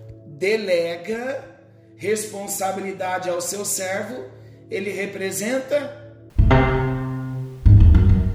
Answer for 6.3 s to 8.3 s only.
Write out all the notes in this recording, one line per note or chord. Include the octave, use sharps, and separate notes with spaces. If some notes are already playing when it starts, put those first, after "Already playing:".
A2
C3
G#2
E2
F#2
F#2